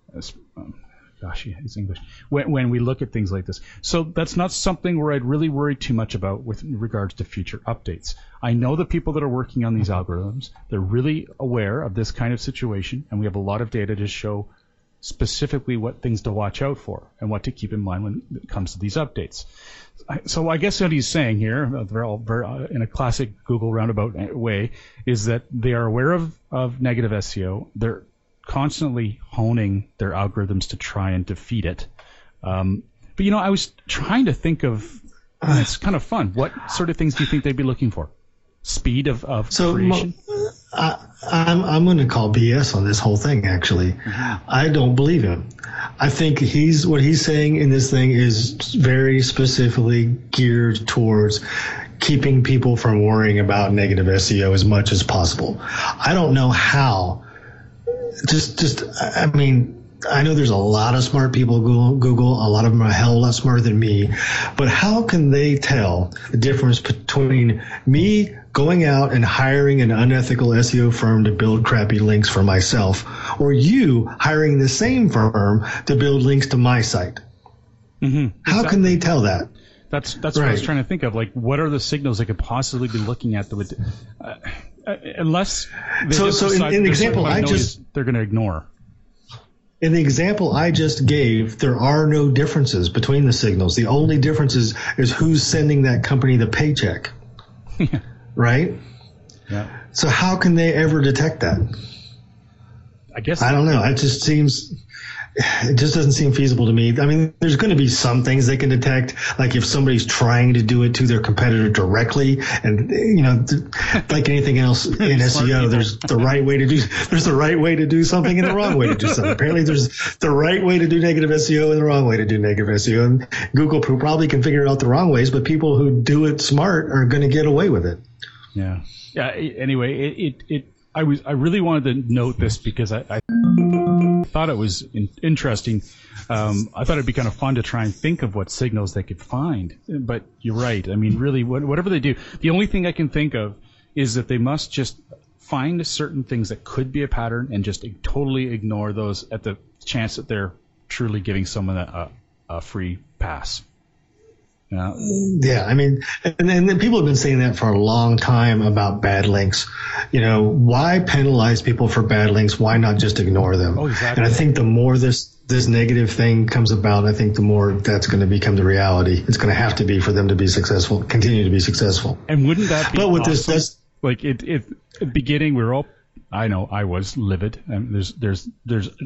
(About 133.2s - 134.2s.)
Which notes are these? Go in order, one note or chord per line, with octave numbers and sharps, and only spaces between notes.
A#3
F3
F4
F4
F3
F4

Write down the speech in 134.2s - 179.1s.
thought it was in, interesting. Um, I thought it'd be kind of fun to try and think of what signals they could find. But you're right. I mean, really, what, whatever they do, the only thing I can think of is that they must just find certain things that could be a pattern and just totally ignore those at the chance that they're truly giving someone a, a, a free pass. Yeah. Yeah, I mean, and, and then people have been saying that for a long time about bad links. You know, why penalize people for bad links? Why not just ignore them? Oh, exactly. And I think the more this this negative thing comes about, I think the more that's going to become the reality. It's going to have to be for them to be successful, continue to be successful. And wouldn't that be But with this, awesome? that's like it, it beginning we're all I know I was livid and there's there's there's